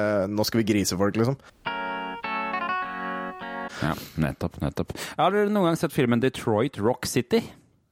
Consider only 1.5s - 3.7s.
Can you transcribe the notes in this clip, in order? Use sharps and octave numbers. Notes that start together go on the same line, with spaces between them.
F#3 A3 C#4 A#4
F#3 A3 C#4 A4
F#4
F4
F#4
F#3 A#3 C#4
F#3 A#3 C#4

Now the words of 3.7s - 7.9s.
Ja, nettopp. nettopp. Har dere noen gang sett filmen Detroit Rock City?